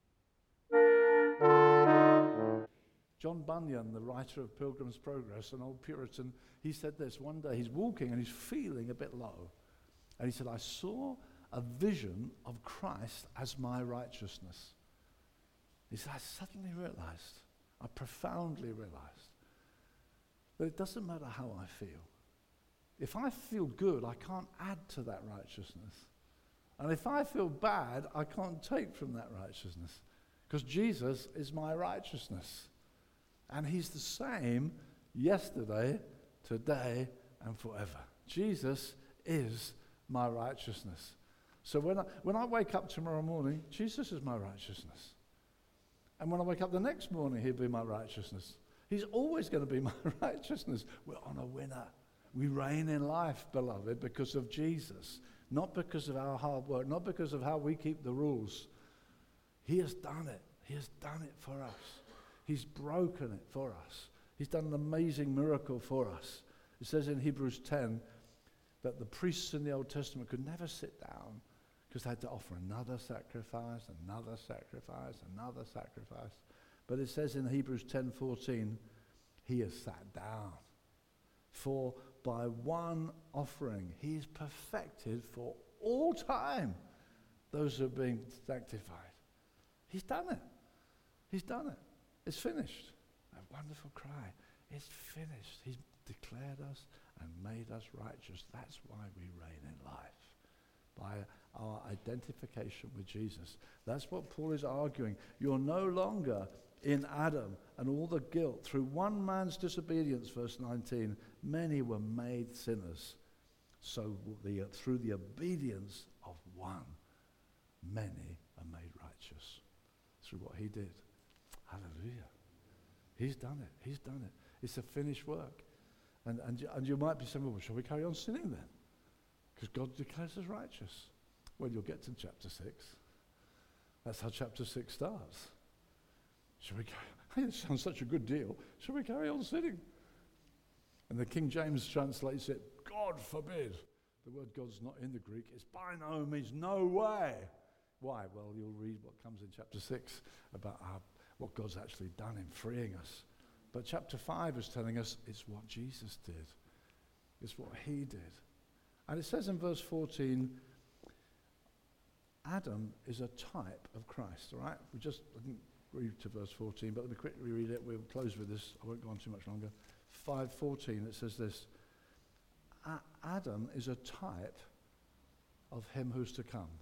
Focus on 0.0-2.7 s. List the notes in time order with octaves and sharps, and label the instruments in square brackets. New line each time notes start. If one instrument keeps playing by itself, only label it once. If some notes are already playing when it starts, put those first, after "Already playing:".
[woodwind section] A#3 D4 A#4
[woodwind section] D3 F4 [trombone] A4
[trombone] D#4
A2